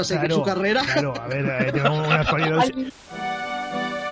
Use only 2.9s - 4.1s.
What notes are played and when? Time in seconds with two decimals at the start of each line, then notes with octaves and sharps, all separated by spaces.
3.11 E3 G3 A#3 D5 F#5
3.41 G3 B3 D4
3.71 E3 G3 B3 D5 F#5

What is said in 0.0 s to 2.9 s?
a seguir su carrera. Claro, a ver, eh, tengo unas cualidades,